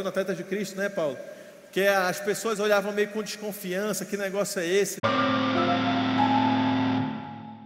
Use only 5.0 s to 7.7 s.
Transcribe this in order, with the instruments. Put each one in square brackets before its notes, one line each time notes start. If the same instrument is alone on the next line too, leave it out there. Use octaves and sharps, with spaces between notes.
[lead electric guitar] A2 C4 [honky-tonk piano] C#5 D6 F6
[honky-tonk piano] F4 F5 E6
G#5 A5